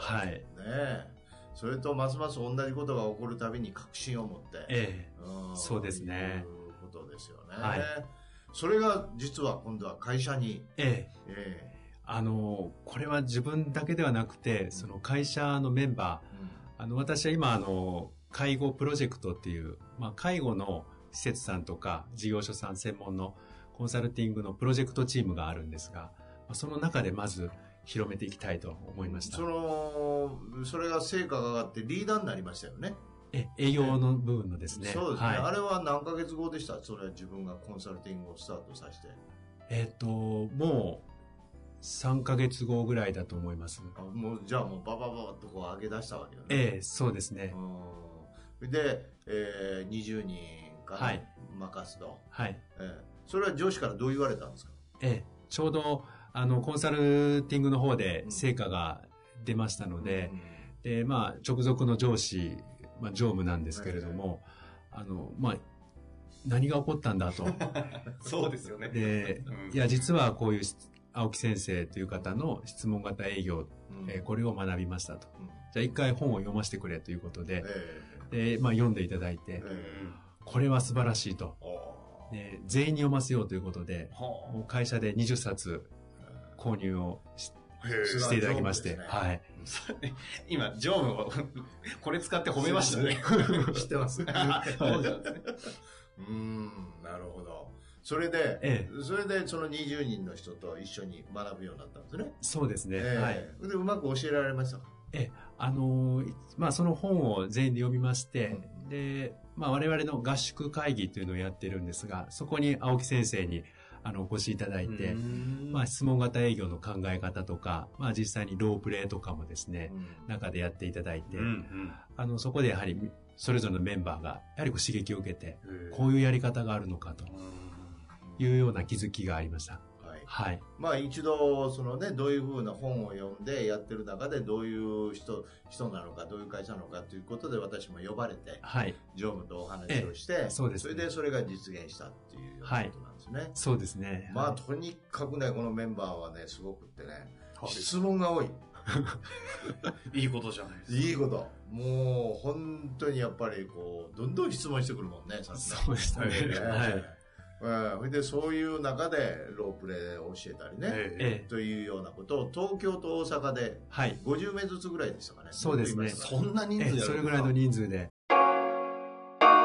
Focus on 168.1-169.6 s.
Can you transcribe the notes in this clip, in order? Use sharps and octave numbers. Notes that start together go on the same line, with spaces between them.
F#3 A#3 C#4
A#3 D#4 F#4